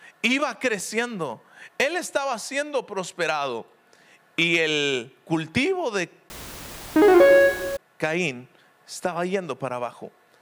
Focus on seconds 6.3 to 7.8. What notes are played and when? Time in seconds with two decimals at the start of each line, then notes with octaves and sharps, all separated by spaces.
6.96 D#4
7.02 G#4
7.08 F#4
7.14 F4
7.20 C#5